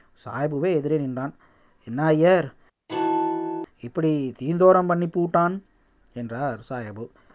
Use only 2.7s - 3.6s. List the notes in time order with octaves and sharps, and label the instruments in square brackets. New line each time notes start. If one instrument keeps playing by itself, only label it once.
[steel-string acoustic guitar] D#3 E3 F#4 C#5 A5